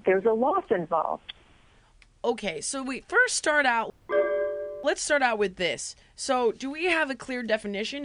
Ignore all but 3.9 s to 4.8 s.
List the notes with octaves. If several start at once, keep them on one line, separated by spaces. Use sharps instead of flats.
F#4 G#4 D5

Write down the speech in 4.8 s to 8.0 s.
Let's start out with this. So, do we have a clear definition?